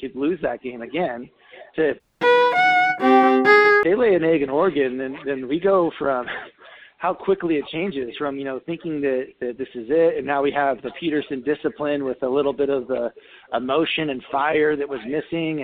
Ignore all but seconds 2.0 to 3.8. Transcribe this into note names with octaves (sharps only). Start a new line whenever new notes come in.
B4
F#5
C4 G4
G#4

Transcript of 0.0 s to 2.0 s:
could lose that game again to if